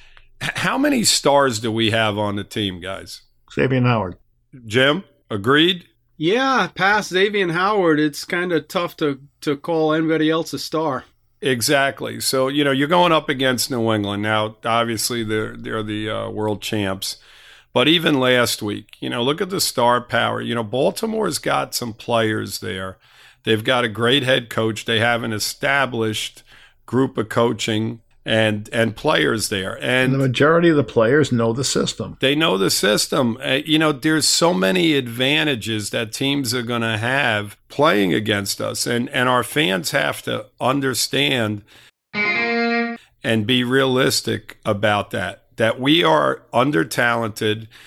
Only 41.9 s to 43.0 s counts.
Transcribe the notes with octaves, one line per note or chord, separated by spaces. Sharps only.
G#3
F4
A#3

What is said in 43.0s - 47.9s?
and be realistic about that that we are under talented